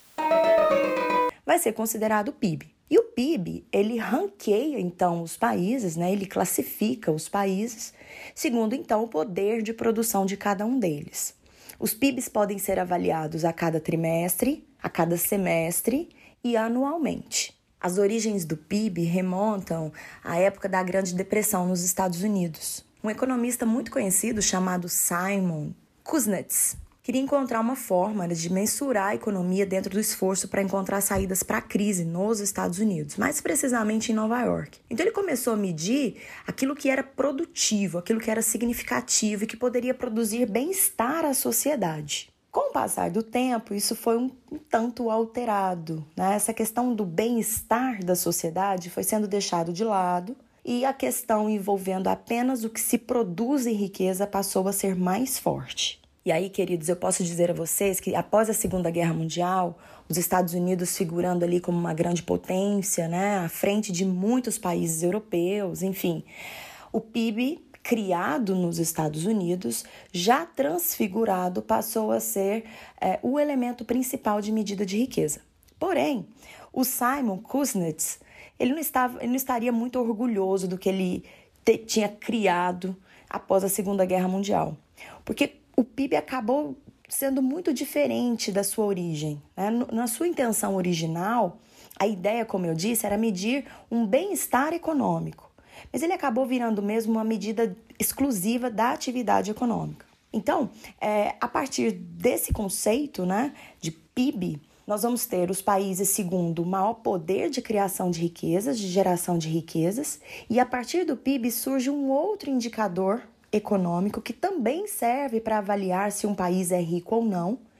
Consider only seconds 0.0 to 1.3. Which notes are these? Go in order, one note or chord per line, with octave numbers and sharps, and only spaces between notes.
D#4 A#5
E5
A4 E5
D#5
D#4 C#5
C5
D#4 B4
B4